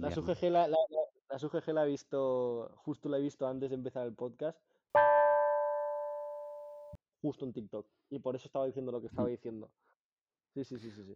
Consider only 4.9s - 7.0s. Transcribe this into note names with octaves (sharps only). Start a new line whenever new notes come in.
D5 A5 B5 G6 A6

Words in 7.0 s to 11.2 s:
justo en TikTok. Y por eso estaba diciendo lo que estaba diciendo. Sí, sí, sí, sí, sí.